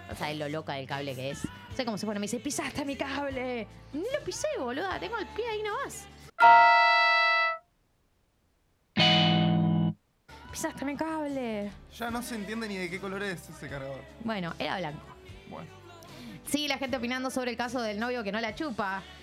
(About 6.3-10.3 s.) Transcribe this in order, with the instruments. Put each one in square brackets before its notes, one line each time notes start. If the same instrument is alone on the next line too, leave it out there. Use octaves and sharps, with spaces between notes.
[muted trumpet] E5 [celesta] F5 A#5 F6
[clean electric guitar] G#2 E3 D#5 F#5